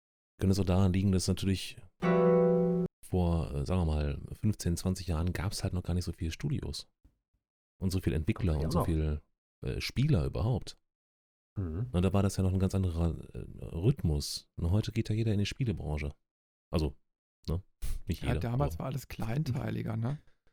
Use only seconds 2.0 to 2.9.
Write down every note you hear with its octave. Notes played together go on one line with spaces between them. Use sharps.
F3 G3 B3 F#4 C#5 E5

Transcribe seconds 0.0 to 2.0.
Könnte es auch daran liegen, dass natürlich